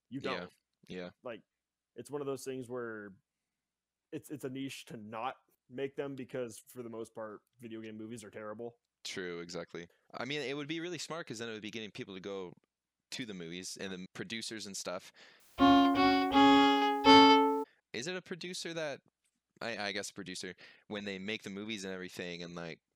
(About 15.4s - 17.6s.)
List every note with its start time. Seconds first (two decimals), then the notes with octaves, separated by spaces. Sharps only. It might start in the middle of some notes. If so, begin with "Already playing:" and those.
15.59 C#4 F4
15.96 C#4 F#4
16.33 C#4 G#4
17.06 C#4 A4